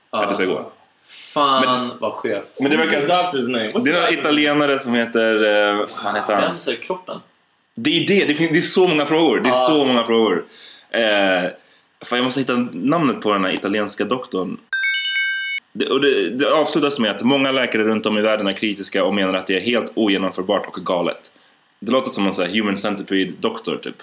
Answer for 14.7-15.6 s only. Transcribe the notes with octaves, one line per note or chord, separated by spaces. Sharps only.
G6
C#7
F#7
F#7
C#7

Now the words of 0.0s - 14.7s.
Ja. Att det ska gå. Fan vad skevt. Men det verkar... doctor's name? What's Det är någon doctor's italienare som heter... Eh, vad fan heter han? Vems är kroppen? Det är det, det, finns, det är så många frågor. Det är Ja. så många frågor. Eh, fan, jag måste hitta namnet på den här italienska doktorn.